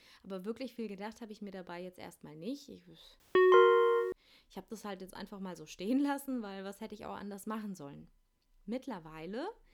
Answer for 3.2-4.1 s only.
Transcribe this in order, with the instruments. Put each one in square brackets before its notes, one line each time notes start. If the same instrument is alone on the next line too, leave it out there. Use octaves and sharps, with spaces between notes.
[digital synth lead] F#4
[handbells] A#4 C6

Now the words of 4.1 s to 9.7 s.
ich habe das halt jetzt einfach mal so stehen lassen, weil was hätte ich auch anders machen sollen. Mittlerweile